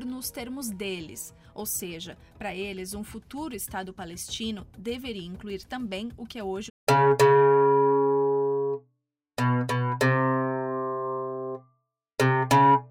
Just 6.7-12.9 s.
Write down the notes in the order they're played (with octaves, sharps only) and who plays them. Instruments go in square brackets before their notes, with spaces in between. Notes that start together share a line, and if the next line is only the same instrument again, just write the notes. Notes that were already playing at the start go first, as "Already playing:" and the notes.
[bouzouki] C#3
C#3
B2
B2
C3
C3
C#3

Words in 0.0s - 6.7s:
nos termos deles. Ou seja, para eles, um futuro Estado palestino deveria incluir também o que é hoje